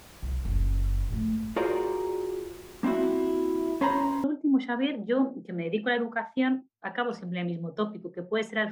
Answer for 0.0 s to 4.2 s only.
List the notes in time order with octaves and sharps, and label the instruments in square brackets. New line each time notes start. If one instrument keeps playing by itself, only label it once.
[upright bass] C2
F#1
G#2 A3
[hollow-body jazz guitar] F4 F#4 G#4 A#4 C5 D5
A#3 C4 D4 E4 F#4
C#4 B4 C5 G#5 A#5 B5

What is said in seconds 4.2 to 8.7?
último, Xavier, yo que me dedico a la educación, acabo siempre el mismo tópico, que puede ser al